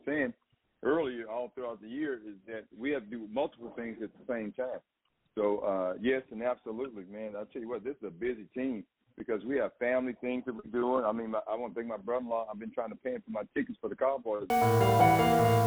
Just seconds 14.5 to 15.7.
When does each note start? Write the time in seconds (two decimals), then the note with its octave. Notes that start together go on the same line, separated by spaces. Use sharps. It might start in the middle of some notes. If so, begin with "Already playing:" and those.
Already playing: A#3 F#5
14.61 A2
14.80 G3 F5
14.99 E3 F#5
15.19 A#3 F5
15.39 A2
15.45 F5